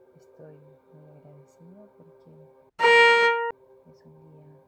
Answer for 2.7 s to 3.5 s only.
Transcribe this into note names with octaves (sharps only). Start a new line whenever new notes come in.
A#4